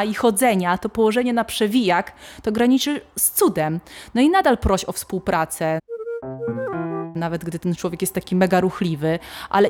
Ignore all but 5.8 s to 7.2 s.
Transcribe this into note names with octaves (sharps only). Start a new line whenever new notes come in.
A#4
A4
A#4
C3
A#4
A#2
C5
G4
E3 F4
G4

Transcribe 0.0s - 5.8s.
i chodzenia, to położenie na przewijak to graniczy z cudem. No i nadal proś o współpracę,